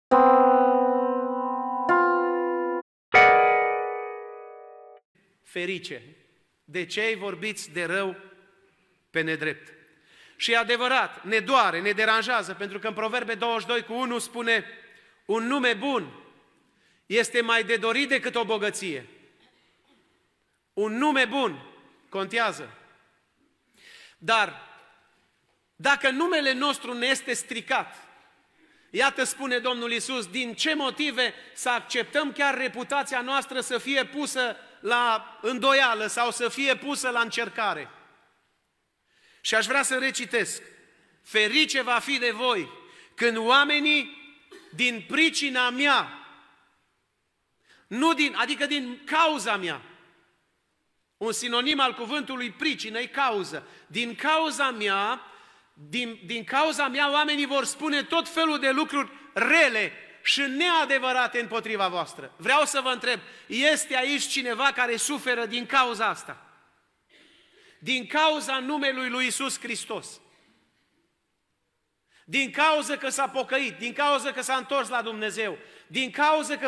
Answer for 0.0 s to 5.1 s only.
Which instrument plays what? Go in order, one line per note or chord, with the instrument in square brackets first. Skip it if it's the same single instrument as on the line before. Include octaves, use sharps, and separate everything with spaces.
[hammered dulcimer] B3 C4
F4
[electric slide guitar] G#4 A#4 B4 D5 D#5 F#5